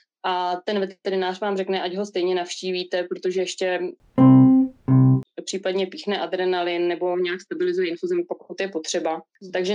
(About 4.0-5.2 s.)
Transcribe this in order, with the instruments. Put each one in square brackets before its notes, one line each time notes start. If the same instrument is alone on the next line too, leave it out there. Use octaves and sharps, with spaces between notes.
[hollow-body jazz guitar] C2 C3 C4
C2 C3